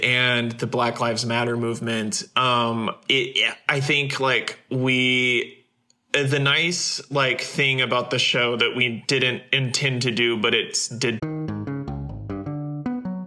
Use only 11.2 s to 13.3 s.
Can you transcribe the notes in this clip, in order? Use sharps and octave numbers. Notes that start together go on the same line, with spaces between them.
D#3
G#2
C#3
C#2
G#1
G2
D3
B3
F#3